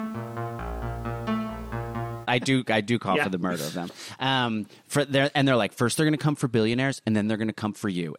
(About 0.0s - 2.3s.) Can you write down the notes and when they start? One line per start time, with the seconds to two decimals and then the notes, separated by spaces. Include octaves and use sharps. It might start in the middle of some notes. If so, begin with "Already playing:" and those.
Already playing: A3
0.15 A#2
0.37 A#2
0.59 A#1
0.82 A#2
1.05 A#2
1.27 A3
1.49 A#1
1.72 A#2
1.95 A#2